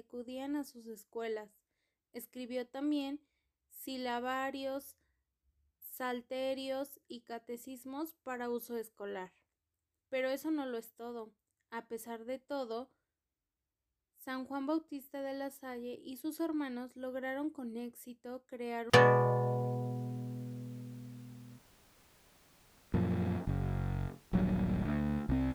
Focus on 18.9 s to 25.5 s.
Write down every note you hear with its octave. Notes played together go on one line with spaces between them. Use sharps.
B2 G#3 B3 D5
F#2 A#2 F3
F#1
D#1 A#1 G2 F#3
D2
C2 C4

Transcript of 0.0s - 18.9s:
acudían a sus escuelas. Escribió también silabarios, salterios y catecismos para uso escolar. Pero eso no lo es todo. A pesar de todo, San Juan Bautista de la Salle y sus hermanos lograron con éxito crear